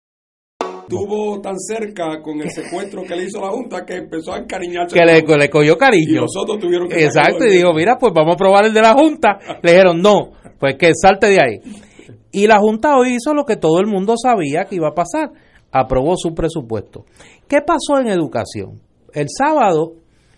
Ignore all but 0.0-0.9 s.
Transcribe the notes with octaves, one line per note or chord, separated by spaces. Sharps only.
F#3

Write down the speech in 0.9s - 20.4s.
Estuvo tan cerca con el secuestro que le hizo la Junta que empezó a encariñarse. Que le, le, cogió cariño. Y nosotros tuvieron que Exacto, y dijo, mira, pues vamos a aprobar el de la Junta. le dijeron, no, pues que salte de ahí. Y la Junta hoy hizo lo que todo el mundo sabía que iba a pasar. Aprobó su presupuesto. ¿Qué pasó en educación? El sábado